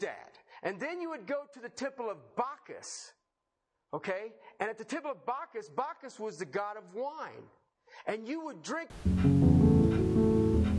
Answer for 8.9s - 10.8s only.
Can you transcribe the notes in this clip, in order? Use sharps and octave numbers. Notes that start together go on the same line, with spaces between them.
F#1
C#3
E2
A3
A2
F#4
A3
A2
E1